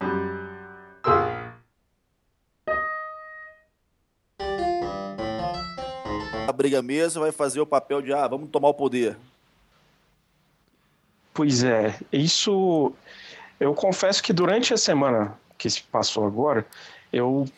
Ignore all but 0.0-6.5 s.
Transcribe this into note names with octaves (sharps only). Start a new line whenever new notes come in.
F#2 G3
A#1 G#4 A#4 C6 E6
D#5
G3
F4
G2
A2
F3
E5
C4
G#2
A4
A2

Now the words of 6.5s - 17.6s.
a briga mesmo, vai fazer o papel de, ah, vamos tomar o poder? Pois é, isso. Eu confesso que durante a semana que se passou agora, eu